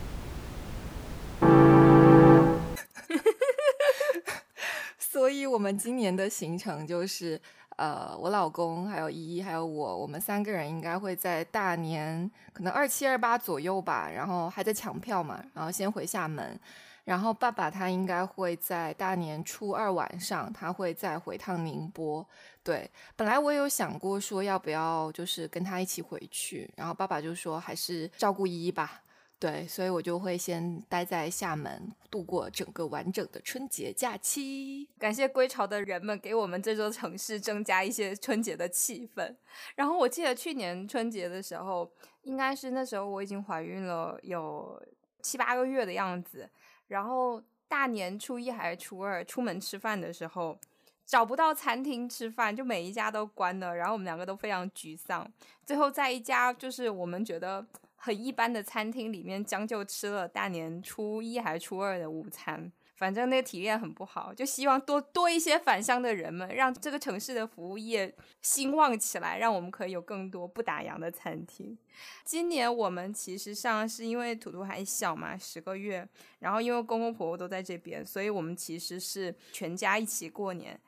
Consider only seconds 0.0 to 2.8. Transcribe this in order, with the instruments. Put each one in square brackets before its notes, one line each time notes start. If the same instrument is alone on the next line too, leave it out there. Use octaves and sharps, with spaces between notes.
[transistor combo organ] C#3 G3 A3 [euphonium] E3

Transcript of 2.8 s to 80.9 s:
所以我们今年的行程就是。呃，我老公还有依依还有我，我们三个人应该会在大年可能二七二八左右吧，然后还在抢票嘛，然后先回厦门，然后爸爸他应该会在大年初二晚上，他会再回趟宁波。对，本来我有想过说要不要就是跟他一起回去，然后爸爸就说还是照顾依依吧。对，所以我就会先待在厦门度过整个完整的春节假期。感谢归巢的人们给我们这座城市增加一些春节的气氛。然后我记得去年春节的时候，应该是那时候我已经怀孕了有七八个月的样子。然后大年初一还是初二出门吃饭的时候，找不到餐厅吃饭，就每一家都关了。然后我们两个都非常沮丧。最后在一家就是我们觉得。很一般的餐厅里面将就吃了大年初一还是初二的午餐，反正那个体验很不好。就希望多多一些返乡的人们，让这个城市的服务业兴旺起来，让我们可以有更多不打烊的餐厅。今年我们其实上是因为图图还小嘛，十个月，然后因为公公婆婆都在这边，所以我们其实是全家一起过年。